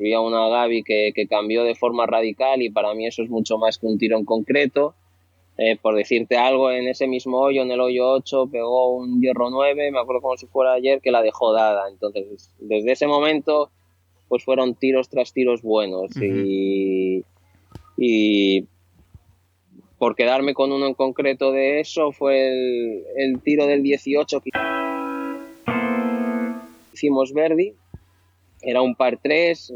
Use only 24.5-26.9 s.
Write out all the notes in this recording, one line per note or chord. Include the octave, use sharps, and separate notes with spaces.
C#4 E4 B4 E5 G5
A#3 B3 E4 A4 C5